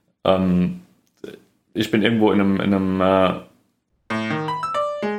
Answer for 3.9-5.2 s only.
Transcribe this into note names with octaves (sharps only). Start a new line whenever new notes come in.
A2
D#3
B5
E6
D5
G#3